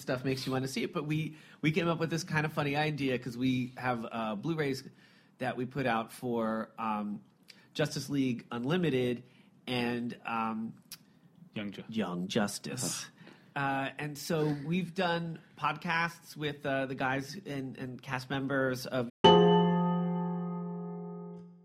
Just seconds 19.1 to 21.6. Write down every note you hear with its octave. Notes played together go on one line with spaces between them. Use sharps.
F3 F#4 G#4 A5 F#7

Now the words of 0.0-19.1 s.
stuff, makes you want to see it. But we we came up with this kind of funny idea because we have uh, Blu-rays that we put out for um, Justice League Unlimited and um, Young Joe. Young Justice. Uh, and so we've done podcasts with uh, the guys and, and cast members of